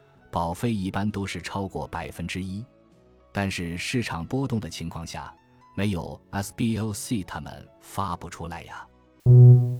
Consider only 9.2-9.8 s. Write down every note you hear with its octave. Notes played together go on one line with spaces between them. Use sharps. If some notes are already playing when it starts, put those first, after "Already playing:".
B2